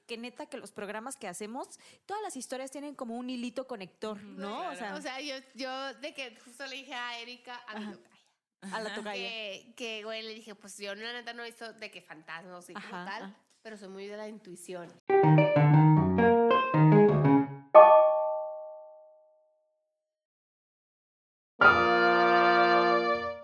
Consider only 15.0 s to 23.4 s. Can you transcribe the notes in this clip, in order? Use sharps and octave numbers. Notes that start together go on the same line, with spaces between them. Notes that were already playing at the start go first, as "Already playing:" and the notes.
G4
D#3
D5
D3
D#3
F#2
A#3
C5
D#3
G#3
D2
C#3
D#5 G5 A5 C#6 D6
F3 A#3 D5 D#6 F6